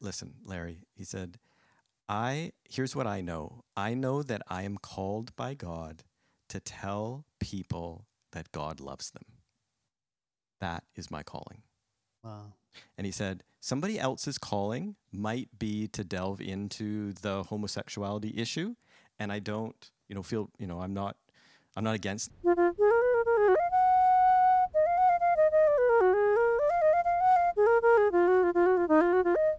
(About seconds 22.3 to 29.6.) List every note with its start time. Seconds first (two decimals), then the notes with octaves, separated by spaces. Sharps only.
22.44 F4
22.56 F4
22.79 G#4
22.91 A#4
23.02 B4
23.14 A#4
23.26 A#4
23.37 G#4
23.48 F#4
23.55 D#5
23.60 F5
23.71 F#5
24.74 D#5
24.86 F5
24.98 F#5
25.09 F5
25.20 F5
25.37 D#5
25.51 D#5
25.67 D5
25.78 B4
25.89 A#4
26.01 F#4
26.14 G#4
26.36 A#4
26.59 D5
26.70 F5
26.82 D#5
26.93 F5
27.05 F5
27.21 F#5
27.36 F5
27.57 G#4
27.67 A#4
27.82 A#4
27.97 G#4
28.12 F4
28.28 F#4
28.43 F4
28.54 F4
28.66 F#4
28.77 F4
28.89 D#4
29.01 F4
29.13 F#4
29.24 F4
29.35 D#5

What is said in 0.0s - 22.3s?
Listen, Larry, he said, I here's what I know. I know that I am called by God to tell people that God loves them. That is my calling. Wow. And he said, somebody else's calling might be to delve into the homosexuality issue. And I don't, you know, feel, you know, I'm not, I'm not against